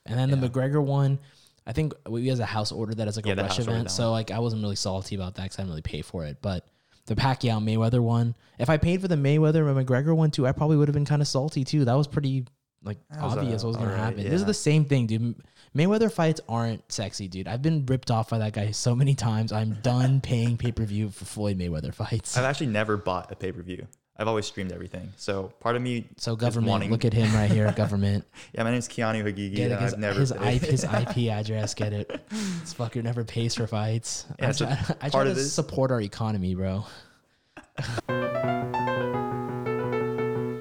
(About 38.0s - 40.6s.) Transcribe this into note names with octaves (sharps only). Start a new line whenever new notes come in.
B2 C5
B2 D5
E5
B2 F5
B2
A5
B2
C5
B2 B4
B2 G#4
B2
B2
B2 A4
B2 B4
A4
B2
B2 A4
B2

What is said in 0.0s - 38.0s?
And then the McGregor one. I think we as a house ordered that as like Yeah, a rush event. So like I wasn't really salty about that because I didn't really pay for it. But the Pacquiao Mayweather one, if I paid for the Mayweather and McGregor one too, I probably would have been kind of salty too. That was pretty like was, obvious uh, what was gonna happen. This is the same thing, dude. Mayweather fights aren't sexy, dude. I've been ripped off by that guy so many times. I'm done paying pay per view for Floyd Mayweather fights. I've actually never bought a pay per view. I've always streamed everything. So part of me, So government, wanting- look at him right here, government. Yeah, my name's Keanu Hagigi. Get it, his, I've never his. IP, his IP address. Get it. This fucker never pays for fights. Yeah, I so try, I try to this- support our economy, bro.